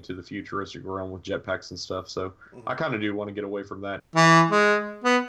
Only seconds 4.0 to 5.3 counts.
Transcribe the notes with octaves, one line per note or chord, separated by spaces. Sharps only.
E3
G#3
B3